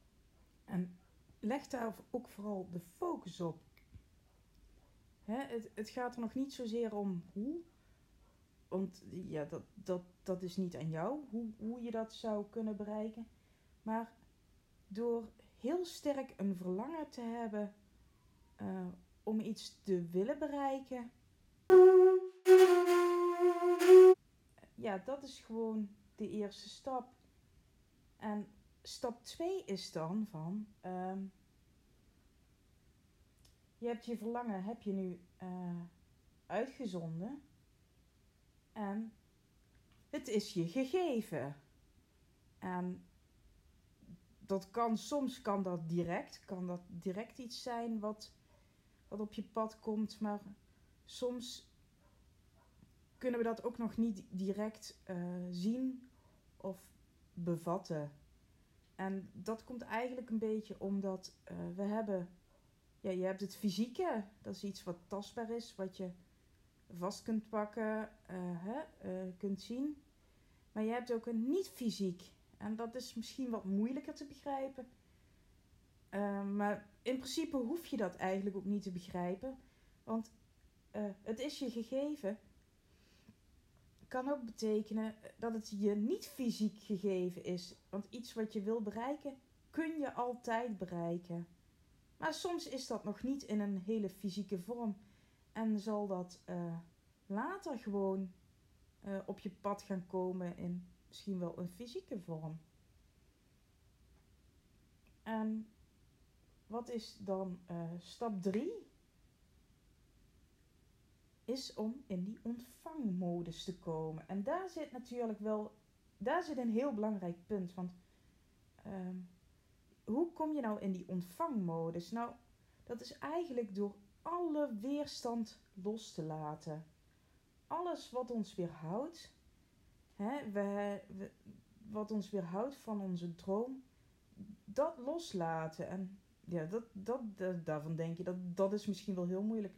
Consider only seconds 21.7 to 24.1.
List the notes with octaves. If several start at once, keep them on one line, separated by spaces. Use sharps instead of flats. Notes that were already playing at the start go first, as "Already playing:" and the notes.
Already playing: F#4
F#4
F#4
F4
F4
F4
F#4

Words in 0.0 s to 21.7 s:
En leg daar ook vooral de focus op. Hè, het, het gaat er nog niet zozeer om hoe, want ja, dat, dat, dat is niet aan jou hoe, hoe je dat zou kunnen bereiken. Maar door heel sterk een verlangen te hebben uh, om iets te willen bereiken,